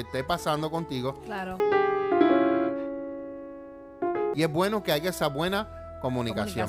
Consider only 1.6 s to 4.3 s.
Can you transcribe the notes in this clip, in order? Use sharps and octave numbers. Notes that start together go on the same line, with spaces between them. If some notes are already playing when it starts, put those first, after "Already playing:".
Already playing: G#4
G4
F4
E4
C#4
F4
G#4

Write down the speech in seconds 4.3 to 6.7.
Y es bueno que haya esa buena comunicación.